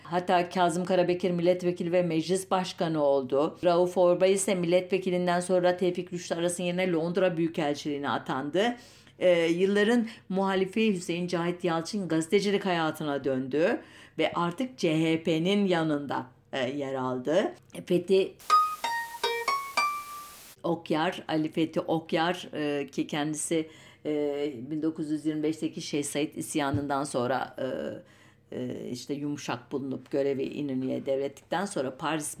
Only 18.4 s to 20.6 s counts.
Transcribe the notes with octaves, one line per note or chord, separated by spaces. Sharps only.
D#6
A#5
A#4
C#6
D6